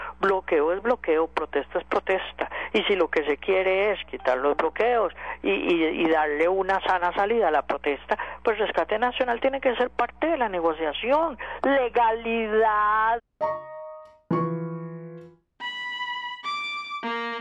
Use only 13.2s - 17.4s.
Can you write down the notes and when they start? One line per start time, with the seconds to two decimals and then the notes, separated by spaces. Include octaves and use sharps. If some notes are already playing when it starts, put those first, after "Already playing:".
13.41 D#5 A#5 C#6
14.31 E3 F3 F4 C#6
15.61 B5
16.44 D6
17.02 A#3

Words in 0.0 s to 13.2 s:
bloqueo es bloqueo, protesta es protesta. Y si lo que se quiere es quitar los bloqueos y, y, darle una sana salida a la protesta, pues Rescate Nacional tiene que ser parte de la negociación. Legalidad,